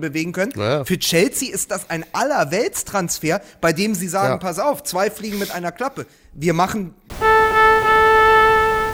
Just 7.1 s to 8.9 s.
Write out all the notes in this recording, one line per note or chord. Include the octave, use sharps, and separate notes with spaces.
A4
A4
A4